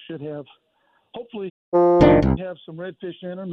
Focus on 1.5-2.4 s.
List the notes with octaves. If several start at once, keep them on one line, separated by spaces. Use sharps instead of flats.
F3
F#1 D#3 D4
C2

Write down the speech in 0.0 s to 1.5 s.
should have, hopefully,